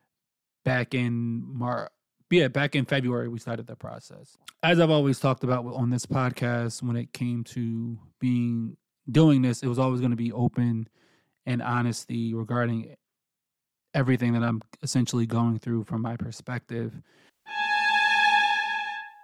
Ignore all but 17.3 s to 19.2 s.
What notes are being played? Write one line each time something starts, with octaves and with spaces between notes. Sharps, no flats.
G#5 A5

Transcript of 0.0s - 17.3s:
back in March yeah, back in February, we started the process. As I've always talked about on this podcast, when it came to being doing this, it was always going to be open and honesty regarding everything that I'm essentially going through from my perspective.